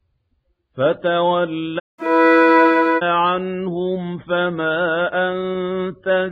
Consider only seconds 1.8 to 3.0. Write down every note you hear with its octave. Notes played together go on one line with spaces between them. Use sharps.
E4 B4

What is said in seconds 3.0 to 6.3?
عَنْهُمْ فَمَا أَنتَ